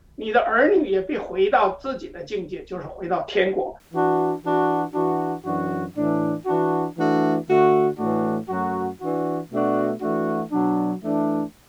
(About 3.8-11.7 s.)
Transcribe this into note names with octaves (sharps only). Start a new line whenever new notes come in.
E3 D4 F#4
E3 D4 F#4
E3 D4 F#4
F#2 E3 D4 F#4
A2 E3 D4
E3 D4 F#4
E3 A3 D4 F#4
D3 A3 F#4
A2 E3 A3 D4 F#4
F#2 F#3 A3 F#4
E3 D4 F#4
B2 A3 D4 F#4
E3 A3 D4 F#4
B2 F#3 D4
E3 A3 D4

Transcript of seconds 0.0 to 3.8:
你的儿女也必回到自己的境界，就是回到天国。